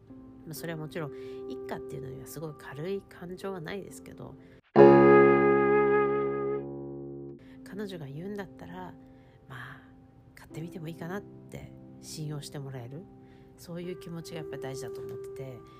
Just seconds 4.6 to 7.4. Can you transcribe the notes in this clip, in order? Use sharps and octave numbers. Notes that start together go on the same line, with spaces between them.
C#2 C#3 G#4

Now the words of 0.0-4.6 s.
まあ、それはもちろんいっかっていうのにはすごい軽い感情はないですけど